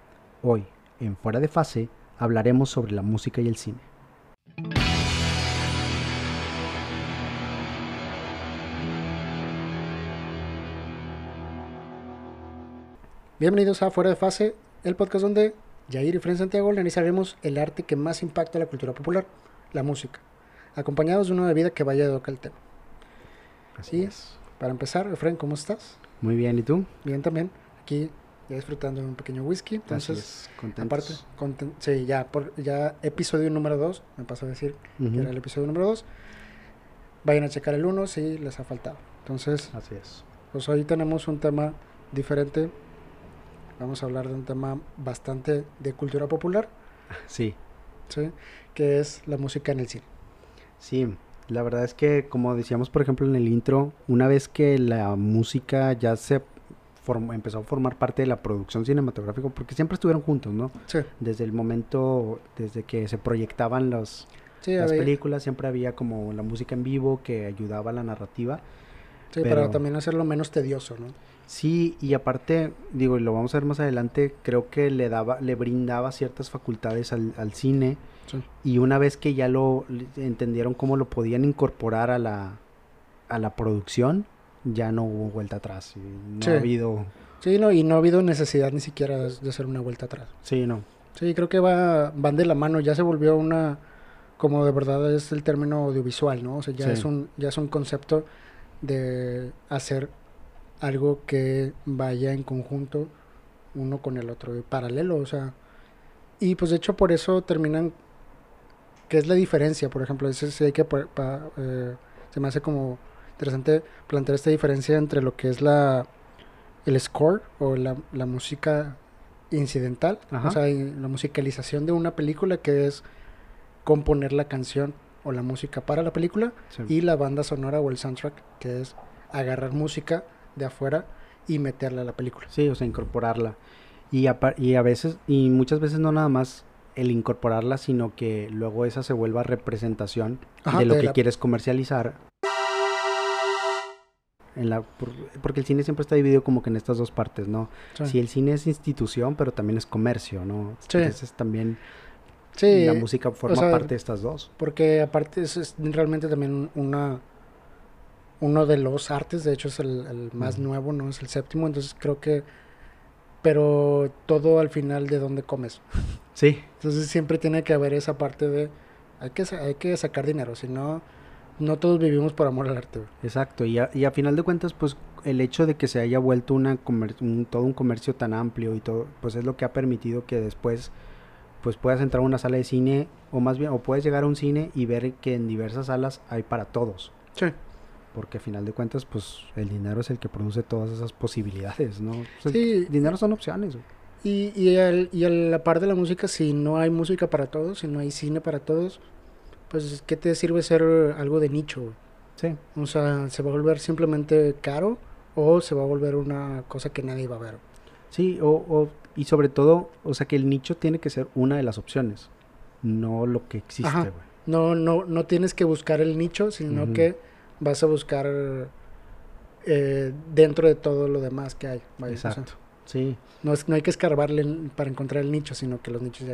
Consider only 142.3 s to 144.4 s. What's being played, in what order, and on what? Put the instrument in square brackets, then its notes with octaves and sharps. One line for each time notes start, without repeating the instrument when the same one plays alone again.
[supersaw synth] G4 E5 A#5 B5 F6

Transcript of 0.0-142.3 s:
Hoy, en Fuera de Fase, hablaremos sobre la música y el cine. Bienvenidos a Fuera de Fase, el podcast donde Jair y Fren Santiago analizaremos el arte que más impacta la cultura popular, la música, acompañados de una bebida que vaya a tocar el tema. Así es. Para empezar, Efren, ¿cómo estás? Muy bien, ¿y tú? Bien también. Aquí ya disfrutando de un pequeño whisky. Entonces, contentos. aparte, sí, ya, por, ya episodio número 2, me pasó a decir que era el episodio número 2. Vayan a checar el 1 si les ha faltado. Entonces, así es. Pues hoy tenemos un tema diferente vamos a hablar de un tema bastante de cultura popular. Sí. Sí, que es la música en el cine. Sí, la verdad es que como decíamos por ejemplo en el intro, una vez que la música ya se formó, empezó a formar parte de la producción cinematográfica, porque siempre estuvieron juntos, ¿no? Sí. Desde el momento, desde que se proyectaban los, las películas, siempre había como la música en vivo que ayudaba a la narrativa. Sí, pero, para también hacerlo menos tedioso, ¿no? Sí, y aparte, digo, y lo vamos a ver más adelante, creo que le daba, le brindaba ciertas facultades al, al cine. Y una vez que ya lo entendieron cómo lo podían incorporar a la, a la producción, ya no hubo vuelta atrás. No ha habido. Sí, no, y no ha habido necesidad ni siquiera de hacer una vuelta atrás. Sí, no. Sí, creo que va, van de la mano, ya se volvió una, como de verdad es el término audiovisual, ¿no? O sea, ya es un, ya es un concepto de hacer algo que vaya en conjunto uno con el otro, paralelo, o sea, y pues de hecho por eso terminan, ¿qué es la diferencia? Por ejemplo, ese, hay que, eh, se me hace como interesante plantear esta diferencia entre lo que es la, el score o la, música incidental, o sea, la musicalización de una película que es componer la canción o la música para la película y la banda sonora o el soundtrack que es agarrar música de afuera y meterla a la película. Sí, o sea, incorporarla. Y a, y a veces, y muchas veces no nada más el incorporarla, sino que luego esa se vuelva representación de lo que quieres comercializar.